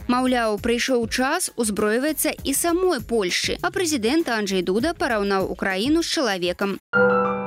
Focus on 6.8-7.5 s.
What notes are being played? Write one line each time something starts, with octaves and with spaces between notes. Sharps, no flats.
B2 G3 B3 F6
E6
D6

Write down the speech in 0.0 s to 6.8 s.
Маўляў, прыйшоў час узброіваецца і самой Польшчы, а прэзідэнт Анджей Дуда параўнаў Украіну з чалавекам,